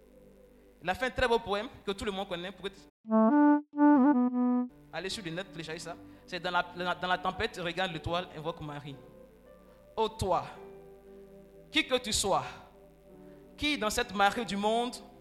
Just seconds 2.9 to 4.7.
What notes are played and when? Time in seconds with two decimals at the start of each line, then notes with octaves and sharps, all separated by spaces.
3.07 A3
3.30 D4
3.76 D4
3.98 B3
4.05 D4
4.13 B3
4.29 B3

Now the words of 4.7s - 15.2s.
aller sur le net, télécharger ça. C'est dans la tempête, regarde l'étoile, invoque Marie. Ô toi, qui que tu sois, qui dans cette marée du monde